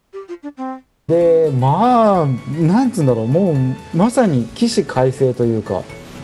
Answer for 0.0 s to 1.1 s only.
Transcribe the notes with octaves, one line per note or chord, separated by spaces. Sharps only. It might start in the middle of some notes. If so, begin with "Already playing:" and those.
G4
F4
D4
C4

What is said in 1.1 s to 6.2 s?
でまあなんつうんだろう。もうまさに起死回生というか